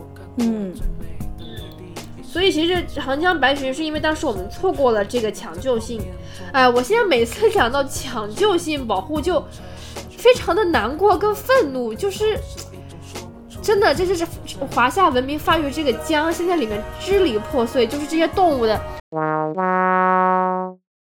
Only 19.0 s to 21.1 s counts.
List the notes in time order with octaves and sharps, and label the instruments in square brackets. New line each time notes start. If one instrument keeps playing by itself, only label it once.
[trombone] D#3
F#3